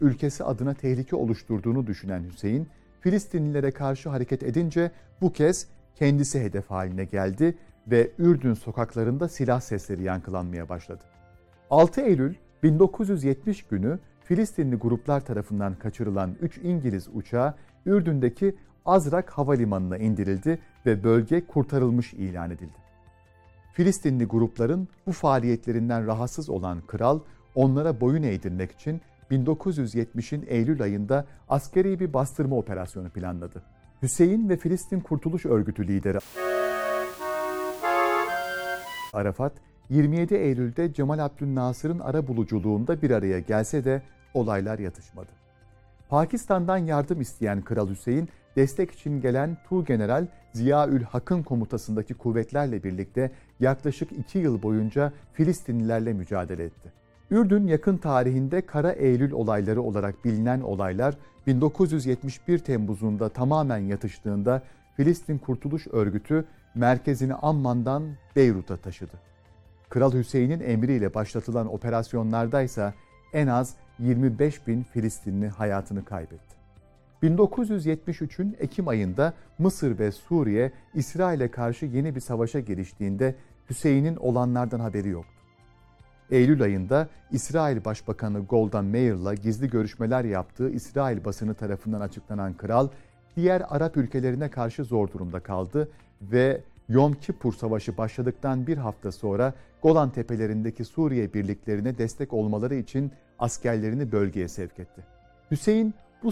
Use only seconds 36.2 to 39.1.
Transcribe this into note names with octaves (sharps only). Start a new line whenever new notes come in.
A3 F#4 C#5 D#5
D#4 F#4
F4 G#4 A4 C#5 F5
F#3 F5 G6
B5